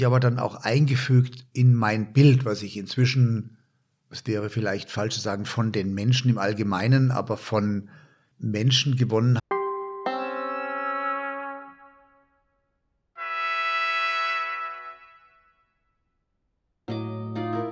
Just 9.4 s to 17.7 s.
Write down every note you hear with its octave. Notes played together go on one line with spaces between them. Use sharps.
G4 C6
C4 C#4 E6
C#4 F#4 B4 E5
A2 F#3 D#5 D6
D#4 F4 D5
E4 A#4